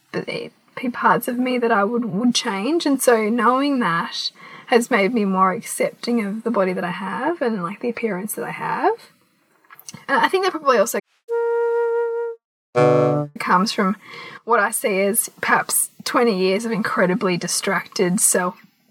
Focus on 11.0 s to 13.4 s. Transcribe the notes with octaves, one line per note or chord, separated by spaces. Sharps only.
A#4
B2 D3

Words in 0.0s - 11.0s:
be parts of me that I would would change. And so knowing that has made me more accepting of the body that I have and like the appearance that I have. And I think that probably also